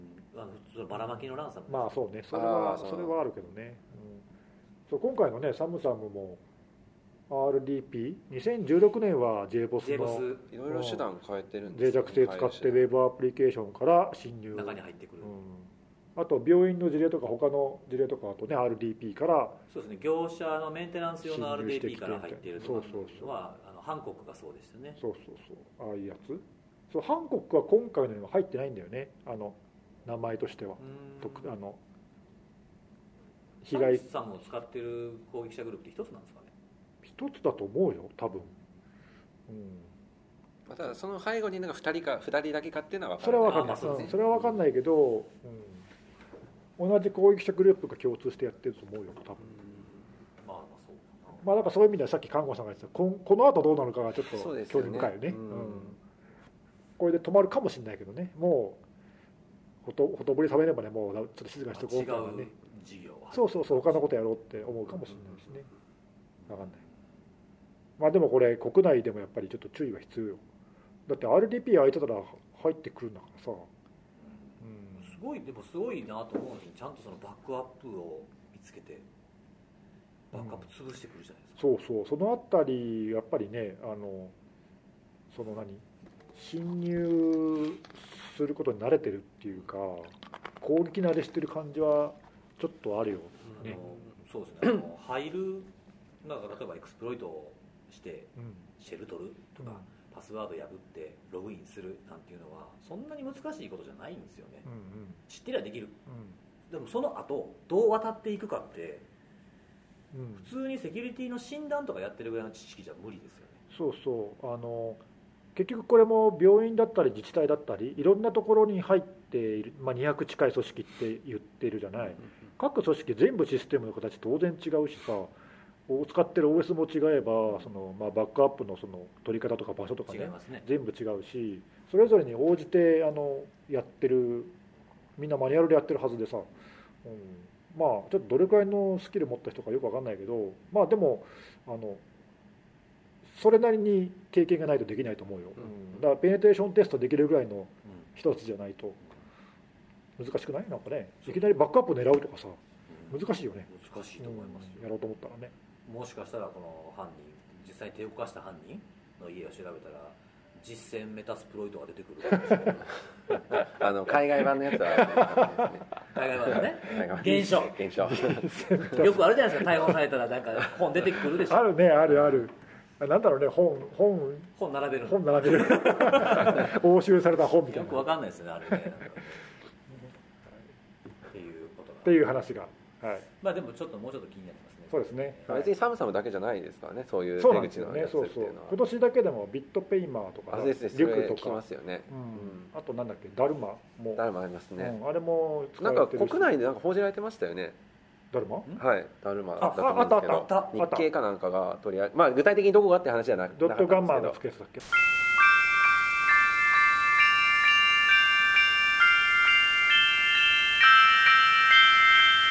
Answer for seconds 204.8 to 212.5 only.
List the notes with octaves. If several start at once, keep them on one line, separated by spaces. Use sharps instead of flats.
F6 C7 E7
D6 G6 D7
D6 G6 D7
D6 A6 C7
D6 A6 C7
A6 D7 F7
A6 D7 F7
G6 D7 F7
G6 D7 F7
F6 C7 F7
F6 C7 F7
A6 E7 G7
A6 E7 G7
E6 G6 A#6 D7
E6 G6 A#6 D7
G6 C7 G7
G6 C7 G7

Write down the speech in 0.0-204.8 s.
うん、あのそのばらまきのランサムまあそうね。それあはそれはあるけどね、うん、そう今回のねサムサムも RDP2016 年は JBOS ジェーボのスいろいろ手段変えてるんです脆弱性使ってウェブアプリケーションから侵入、中に入ってくる、うん、あと病院の事例とか他の事例とかあとね RDP からそうですね。業者のメンテナンス用の RDP てから入っているとそうそうそう。のはあのハンコックがそうでしたね。そうそうそう。ああいうやつ。そうハンコックは今回のには入ってないんだよね。あの名前としては、あの被被害害さんを使ってる攻撃者グループって一つなんですかね一つだと思うよ多分、うん、まあただその背後になんか2人か2人だけかっていうのは分それは分かんない、そうですね。うん。それは分かんないけど、うん、同じ攻撃者グループが共通してやってると思うよ多分。まあまあそうかな。まあだからそういう意味ではさっき看護さんが言ってたこんこの後どうなるかがちょっと興よね。味深いよね。うん。うん。これで止まるかもしれないけどね。もうほとほとぼり冷めればねもうちょっと静かにしとこう違みたい業はそうそうそう他のことやろうって思うかもしれないしね。分かんないまあでもこれ国内でもやっぱりちょっと注意は必要よ。だって RDP 空いてたら 入ってくるんだからさ。うん。すごいでもすごいなと思うんですよ。ちゃんとそのバックアップを見つけてバックアップ潰してくるじゃないですか、そうそう。そのあたりやっぱりねあのその何？侵入することに慣れてるっていうか攻撃慣れしてる感じはちょっとあるよね。あのそうですね。入るなんか例えばエクスプロイトをしてうん。シェル取るとか、うん。パスワード破ってログインするなんていうのはそんなに難しいことじゃないんですよね、うんうん。知ってりゃできる。うん。でもその後どう渡っていくかってうん。普通にセキュリティの診断とかやってるぐらいの知識じゃ無理ですよね。そうそう。あの 結局これも病院だったり自治体だったりいろんなところに入っている、まあ、200近い組織って言ってるじゃない。各組織全部システムの形当然違うしさ を使ってる OS も違えばその、まあ、バックアップのその取り方とか場所とかねね。全部違うしそれぞれに応じてあのやってるみんなマニュアルでやってるはずでさ、うん、まあちょっとどれくらいのスキル持った人かよくわかんないけどまあでもあのそれなりに経験がないとできないと思うよ、うん。うん。だからペネテーションテストできるぐらいのうん。一つじゃないと難しくない？なんかねいきなりバックアップ狙うとかさ難しいよね。難しいと思いますよ、うん。やろうと思ったらねもしかしたらこの犯人実際に手を動かした犯人の家を調べたら実践メタスプロイトが出てくる。かもしれないあの海外版のやつは海外版のね現象現象よくあるじゃないですか逮捕されたらなんか本出てくるでしょ。あるねあるある。あなんだろうね本本。本並べる。の本並べる。押収された本みたいな。っよくわかんないですよねあれね。っていうことが。ていう話が。はい。まあでもちょっともうちょっと気になります。ねそうですね、はい。別にサムサムだけじゃないですからねそういうそうなん手ですよね。口のやつっそうそうていうのは今年だけでもビットペイマーとかあですです。リュクとか。ますよね。うん。あとなんだっけダルマも。誰もありますね、うん。あれも使なんかわれてるし。国内でなんか報じられてましたよね。ダルマはい。ダルマだあったと思うんですけああったあったど日経かなんかが取り上げまあ具体的にどこがって話じゃなくドットガンマーのつけやつだっけ？